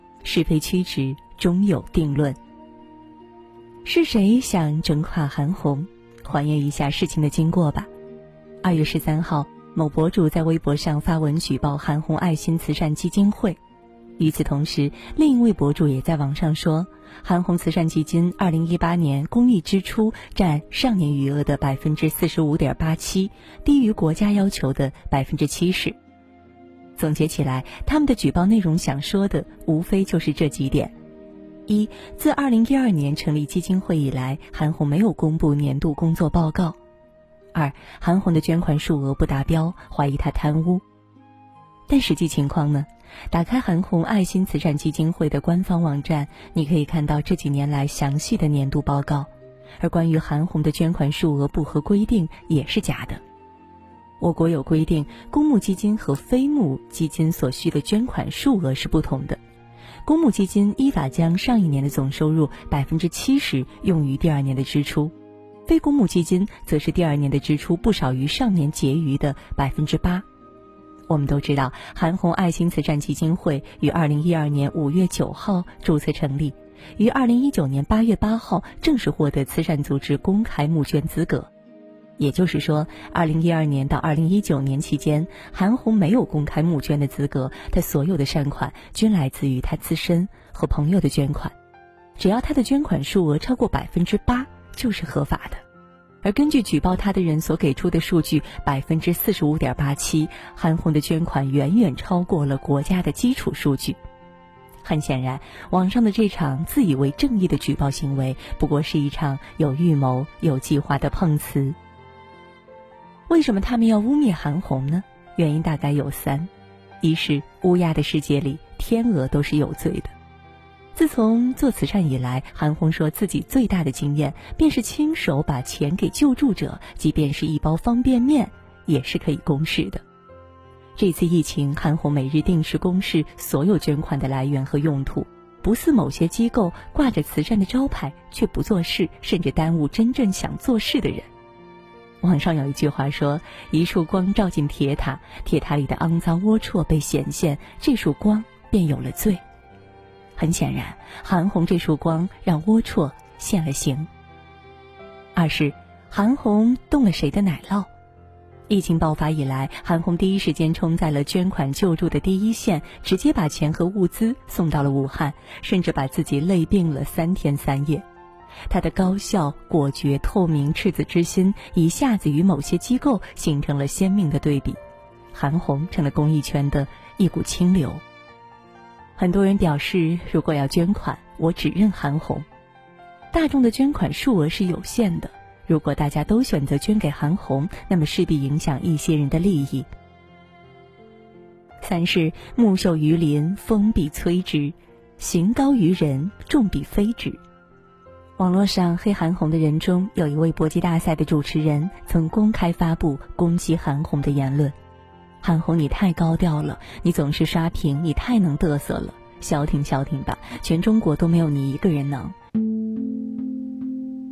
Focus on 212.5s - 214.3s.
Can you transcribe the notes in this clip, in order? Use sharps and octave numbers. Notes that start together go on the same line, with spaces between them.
A3
C4
C4
C4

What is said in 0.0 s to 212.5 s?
是非曲直终有定论。是谁想整垮韩红？还原一下事情的经过吧。二月十三号，某博主在微博上发文举报韩红爱心慈善基金会。与此同时，另一位博主也在网上说，韩红慈善基金二零一八年公益支出占上年余额的百分之四十五点八七，低于国家要求的百分之七十。总结起来，他们的举报内容想说的无非就是这几点。一，自二零一二年成立基金会以来，韩红没有公布年度工作报告。二，韩红的捐款数额不达标，怀疑她贪污。但实际情况呢？打开韩红爱心慈善基金会的官方网站，你可以看到这几年来详细的年度报告。而关于韩红的捐款数额不合规定，也是假的。我国有规定，公募基金和非募基金所需的捐款数额是不同的。公募基金依法将上一年的总收入百分之七十用于第二年的支出，非公募基金则是第二年的支出不少于上年结余的百分之八。我们都知道，韩红爱心慈善基金会于二零一二年五月九号注册成立，于二零一九年八月八号正式获得慈善组织公开募捐资格。也就是说，二零一二年到二零一九年期间，韩红没有公开募捐的资格，她所有的善款均来自于她自身和朋友的捐款，只要她的捐款数额超过百分之八，就是合法的。而根据举报他的人所给出的数据，百分之四十五点八七，韩红的捐款远远超过了国家的基础数据。很显然，网上的这场自以为正义的举报行为，不过是一场有预谋、有计划的碰瓷。为什么他们要污蔑韩红呢？原因大概有三：一是乌鸦的世界里，天鹅都是有罪的。自从做慈善以来，韩红说自己最大的经验便是亲手把钱给救助者，即便是一包方便面，也是可以公示的。这次疫情，韩红每日定时公示所有捐款的来源和用途，不似某些机构挂着慈善的招牌却不做事，甚至耽误真正想做事的人。网上有一句话说：“一束光照进铁塔，铁塔里的肮脏龌龊被显现，这束光便有了罪。”很显然，韩红这束光让龌龊现了形。二是韩红动了谁的奶酪？疫情爆发以来，韩红第一时间冲在了捐款救助的第一线，直接把钱和物资送到了武汉，甚至把自己累病了三天三夜。他的高效、果决、透明、赤子之心，一下子与某些机构形成了鲜明的对比。韩红成了公益圈的一股清流。很多人表示，如果要捐款，我只认韩红。大众的捐款数额是有限的，如果大家都选择捐给韩红，那么势必影响一些人的利益。三是木秀于林，风必摧之；行高于人，众必非之。网络上黑韩红的人中，有一位搏击大赛的主持人曾公开发布攻击韩红的言论：“韩红，你太高调了，你总是刷屏，你太能嘚瑟了，消停消停吧，全中国都没有你一个人能。